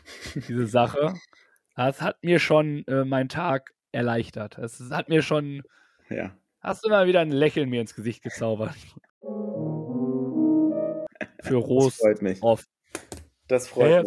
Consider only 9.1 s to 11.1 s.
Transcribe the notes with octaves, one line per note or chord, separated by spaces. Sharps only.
G#3 A3 G4 G#4 C5 C#5
A#2 D#3
C3 B3
E3 A3 D4 D#4
C3 E3 D5 D#5